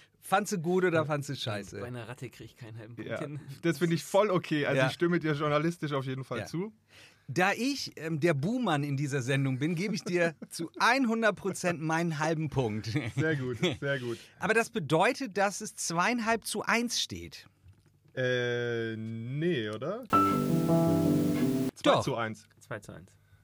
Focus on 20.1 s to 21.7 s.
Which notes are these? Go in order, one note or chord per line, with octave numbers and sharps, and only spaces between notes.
G2 E6
G1
E3
E3
G2
G1
E3
C3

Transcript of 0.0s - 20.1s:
fandst du gut oder fandst du Bei scheiße. einer Ratte kriege ich keinen halben Punkt Ja, hin. das finde ich voll okay. Also Ja. ich stimme dir journalistisch auf jeden Fall Ja. zu. Da ich ähm, der Buhmann in dieser Sendung bin, gebe ich dir zu 100% meinen halben Punkt. Sehr gut, sehr gut. Aber das bedeutet, dass es zweieinhalb zu eins steht. Äh, nee, oder?